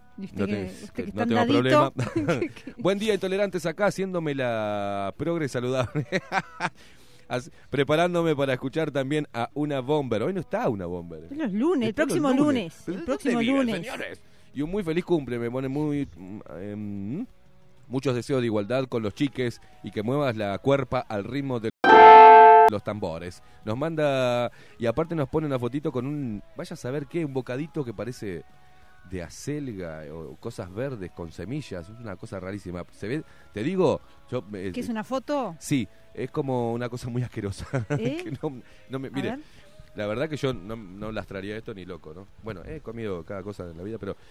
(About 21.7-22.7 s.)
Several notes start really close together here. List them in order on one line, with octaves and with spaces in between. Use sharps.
G5 A4 F5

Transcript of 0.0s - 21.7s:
no, que que no tengo problema. Buen día, intolerantes, acá haciéndome la progre saludable. As- Preparándome para escuchar también a una bomber. Hoy no está una bomber. Es los lunes, el próximo lunes. ¿Pero El próximo lunes. señores? Y un muy feliz cumple, me pone muy... em, muchos deseos de igualdad con los chiques y que muevas la cuerpa al ritmo de